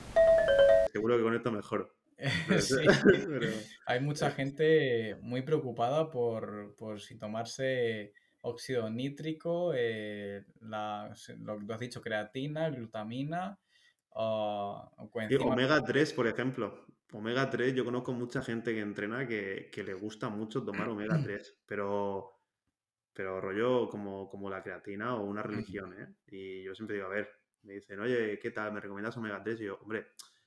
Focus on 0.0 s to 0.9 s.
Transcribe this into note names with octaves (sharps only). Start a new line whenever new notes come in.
E5
E5
D#5
C#5
C#5
E5